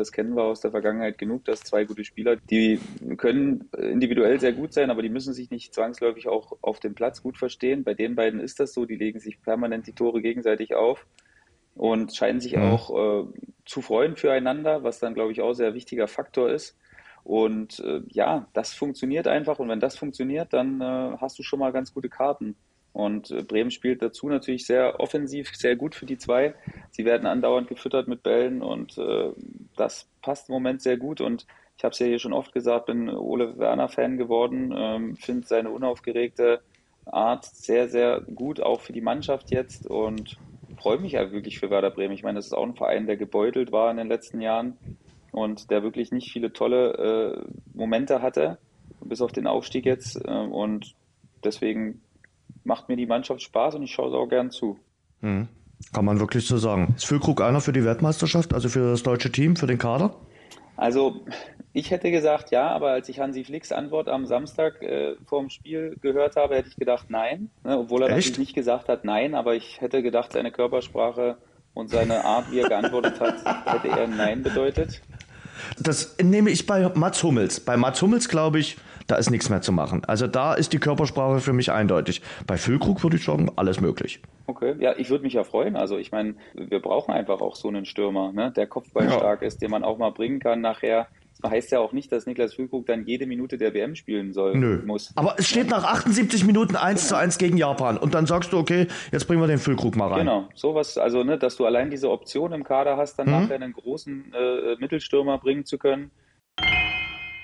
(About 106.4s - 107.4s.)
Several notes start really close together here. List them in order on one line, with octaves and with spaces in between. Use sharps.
G7 C7 F#7 D#7